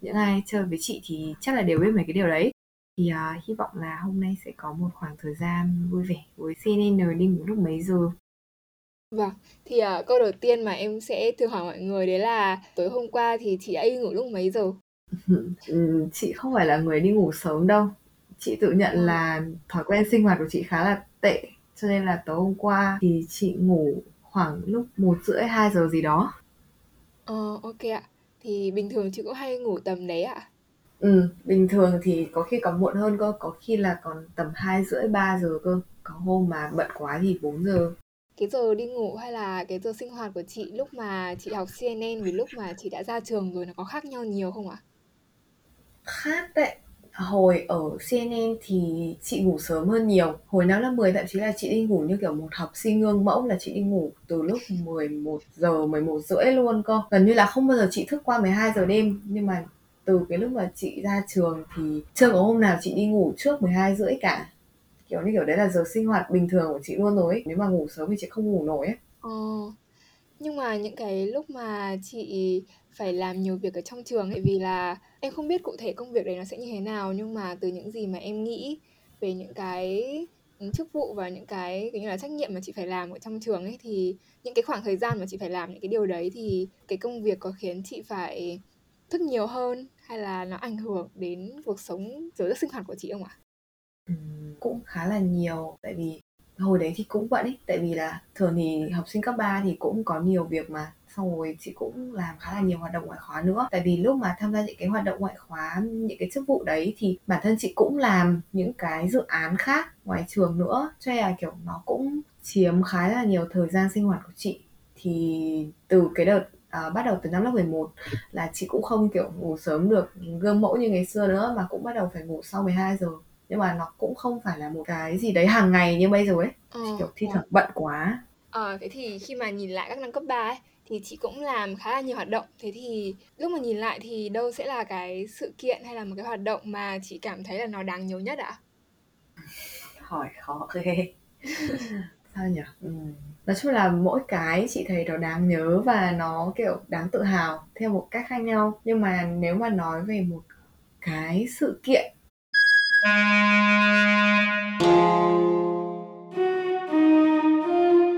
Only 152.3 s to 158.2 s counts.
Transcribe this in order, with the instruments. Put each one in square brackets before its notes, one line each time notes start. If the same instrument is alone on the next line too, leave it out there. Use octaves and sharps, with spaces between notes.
[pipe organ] G#6
G#3
[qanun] F3 G#3
[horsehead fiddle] F#4
D#4
F4